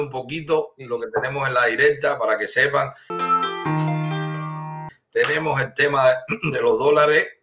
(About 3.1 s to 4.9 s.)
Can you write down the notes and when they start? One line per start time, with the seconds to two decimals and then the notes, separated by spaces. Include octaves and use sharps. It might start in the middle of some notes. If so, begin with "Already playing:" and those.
Already playing: F3 A4
3.19 C4
3.43 G4
3.65 D#3 F4
3.88 F5
4.11 G4
4.34 D5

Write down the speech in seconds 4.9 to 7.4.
Tenemos el tema de los dólares,